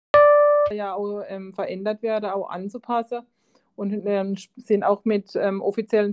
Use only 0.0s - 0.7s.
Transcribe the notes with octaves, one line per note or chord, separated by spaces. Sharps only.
D5